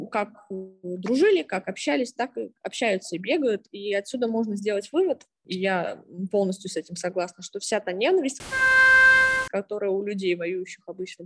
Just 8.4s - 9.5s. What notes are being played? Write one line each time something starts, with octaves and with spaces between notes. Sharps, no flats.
C5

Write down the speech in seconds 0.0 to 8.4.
как дружили, как общались, так и общаются и бегают. И отсюда можно сделать вывод, и я полностью с этим согласна, что вся та ненависть,